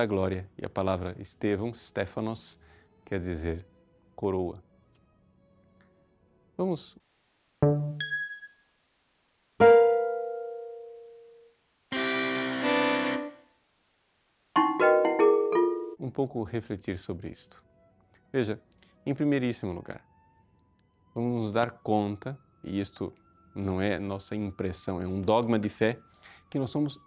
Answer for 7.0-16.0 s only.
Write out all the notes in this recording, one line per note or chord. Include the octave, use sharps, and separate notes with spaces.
D3
G#6
A#4 B4 F5
C4 E4 G4
B3 D4
C#4 D#4 E4 F#5 C6 C#6
F#4 A#4 B4 D#5 G5
E4 F#5
E4 G#4 A#4 D6
F4 A4